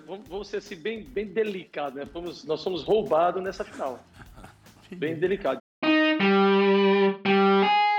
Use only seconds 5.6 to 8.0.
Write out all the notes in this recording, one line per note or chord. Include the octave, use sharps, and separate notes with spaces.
D#4
G3
G3
G#4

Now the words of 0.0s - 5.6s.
vamos ser assim, bem, bem delicado, né? Fomos, nós fomos roubados nessa final bem delicado.